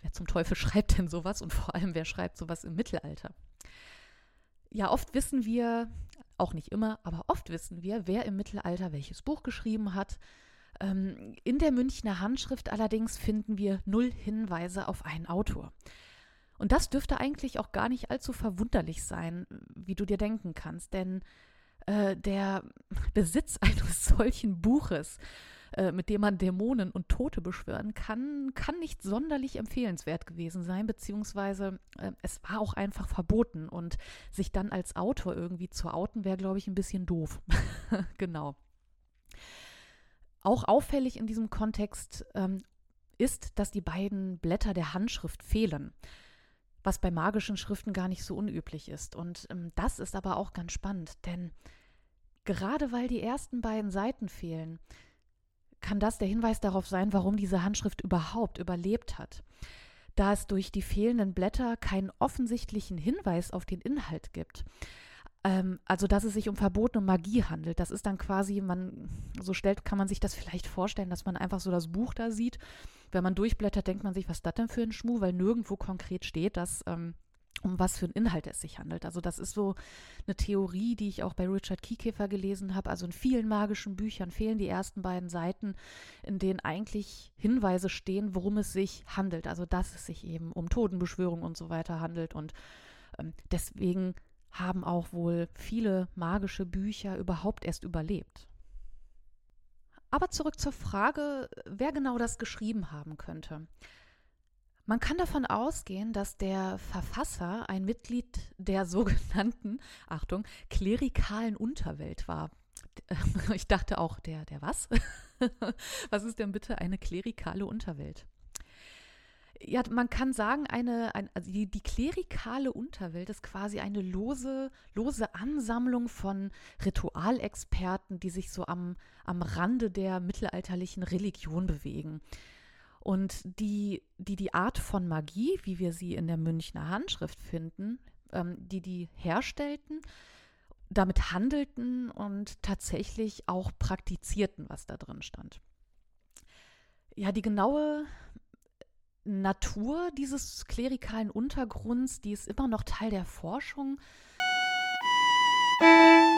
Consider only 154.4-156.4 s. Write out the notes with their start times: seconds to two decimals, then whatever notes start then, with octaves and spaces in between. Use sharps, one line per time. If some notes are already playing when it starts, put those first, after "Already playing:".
Already playing: F#5
155.03 B5
155.82 E4 A5